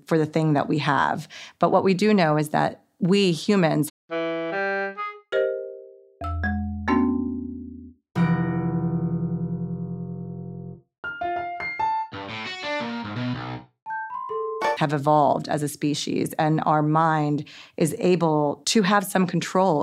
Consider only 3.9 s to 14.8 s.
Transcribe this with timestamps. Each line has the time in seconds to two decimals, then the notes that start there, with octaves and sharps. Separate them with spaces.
4.11 E3
4.52 G3
4.98 G#4
5.32 G4 A#4 C5 D#5
6.21 E2 E6
6.44 G#3
6.88 A3 B3 C#4 D4 F#4
8.15 F1 E3 F#5 A#6 D7
11.04 F6
11.21 F4
11.36 F5
11.60 C7
11.79 A5
12.14 G2
12.30 A2
12.47 F#4
12.64 D4
12.80 A#2
13.05 G#2
13.16 B2
13.35 B1
13.86 A5 G6
14.10 B5 C6
14.29 G#4 A4 C6
14.62 F#4 A#4 D5 A5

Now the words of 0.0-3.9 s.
for the thing that we have. But what we do know is that we humans